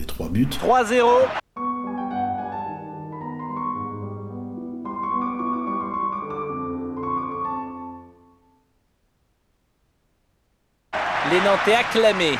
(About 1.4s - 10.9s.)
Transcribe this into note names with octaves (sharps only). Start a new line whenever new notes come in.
B3 C#6
G3 G#5
G5
G2 F#5
F#5
G3 G#5
A5
D#3
D#3
B5
B3 A#5
C6
G3
C#6
G#2
G3
B3
E3
G3 C6
C#6
B3
D6
E3 C#6
D6
G3 C#6
C6
G3 C#6
D6
D3
D6
F2
D3
C6
F2 C#6
D6
F2 C#6
A5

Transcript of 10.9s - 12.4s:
les Nantais acclamés.